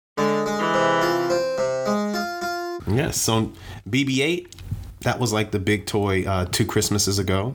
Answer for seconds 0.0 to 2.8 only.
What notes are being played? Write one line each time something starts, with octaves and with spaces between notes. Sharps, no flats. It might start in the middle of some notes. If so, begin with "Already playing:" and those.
D3 G#3
G#3
E3
C3
F4
C4
C3
G#3
F4
F4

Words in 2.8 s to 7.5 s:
Yes. So BB-8, that was like the big toy uh, two Christmases ago.